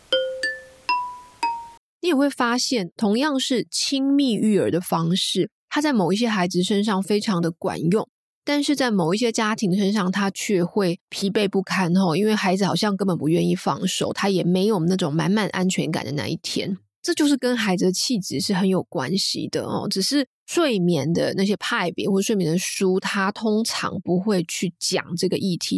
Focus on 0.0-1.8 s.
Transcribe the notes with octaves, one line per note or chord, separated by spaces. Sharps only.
C5
A6
B5
A#5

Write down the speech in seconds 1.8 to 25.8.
你也会发现，同样是亲密育儿的方式，它在某一些孩子身上非常的管用，但是在某一些家庭身上，他却会疲惫不堪哦，因为孩子好像根本不愿意放手，他也没有那种满满安全感的那一天。这就是跟孩子的气质是很有关系的哦，只是睡眠的那些派别或睡眠的书，它通常不会去讲这个议题。